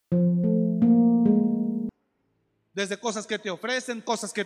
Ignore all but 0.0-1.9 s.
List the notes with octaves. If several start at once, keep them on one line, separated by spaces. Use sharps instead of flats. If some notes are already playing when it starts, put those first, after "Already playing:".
F3
A3
A#3
G#3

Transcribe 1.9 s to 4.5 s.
Desde cosas que te ofrecen, cosas que